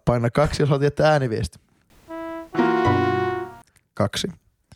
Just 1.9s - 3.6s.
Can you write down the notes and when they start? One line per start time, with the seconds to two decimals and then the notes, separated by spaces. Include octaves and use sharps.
2.09 E4
2.55 E3 A#3 F4 F#4
2.85 G2 B2 B5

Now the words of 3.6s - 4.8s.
Kaksi.